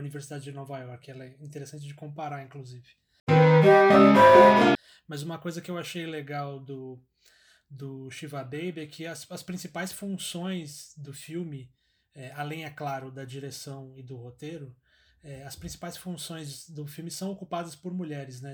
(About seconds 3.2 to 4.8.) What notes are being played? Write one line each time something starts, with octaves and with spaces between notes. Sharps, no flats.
D#3 C4 B4
G3 G4 D#5
G#3 C#4 D5 D#5 D#6 E6
G#1 G4 C5 E5 B5
F#3 G#3 F#5
A#3 D4 F4